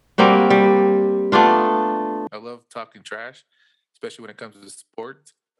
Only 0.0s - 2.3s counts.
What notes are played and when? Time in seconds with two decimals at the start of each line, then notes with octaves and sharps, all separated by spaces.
0.18 G3 A#3 C4 F#4
0.50 G3
1.32 A3 B3 D4 F4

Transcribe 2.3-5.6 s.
I love talking trash, especially when it comes to sports.